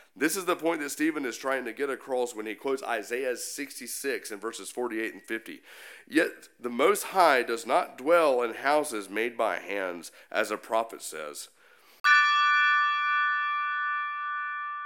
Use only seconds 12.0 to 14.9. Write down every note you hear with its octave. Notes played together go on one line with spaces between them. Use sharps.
D6 F#6 A6 D7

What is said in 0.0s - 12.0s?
This is the point that Stephen is trying to get across when he quotes Isaiah 66 in verses 48 and 50. Yet the Most High does not dwell in houses made by hands, as a prophet says